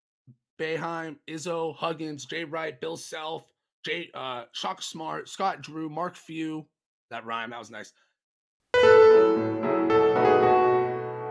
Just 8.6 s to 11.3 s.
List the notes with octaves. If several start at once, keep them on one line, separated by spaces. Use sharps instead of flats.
B4
A2 A4
F#3 A3 E4 G#4
A2
F#3 A3 E4 G#4
B2 A4
A3 D#4 F#4 B4
G#4
B2 F#4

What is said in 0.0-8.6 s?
Boeheim, Izzo, Huggins, Jay Wright, Bill Self, Jay uh, Shaka Smart, Scott Drew, Mark Few. That rhyme, that was nice.